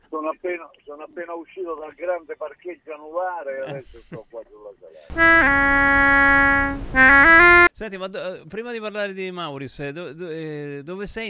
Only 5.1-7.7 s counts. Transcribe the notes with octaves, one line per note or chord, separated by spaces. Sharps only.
E4
C4
C#4
C4
C#4
E4
F4